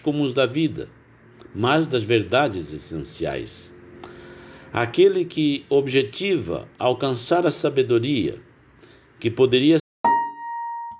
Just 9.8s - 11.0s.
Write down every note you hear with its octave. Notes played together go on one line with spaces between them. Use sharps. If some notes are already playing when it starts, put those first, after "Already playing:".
A#5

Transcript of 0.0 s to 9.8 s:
comuns da vida, mas das verdades essenciais. Aquele que objetiva alcançar a sabedoria, que poderia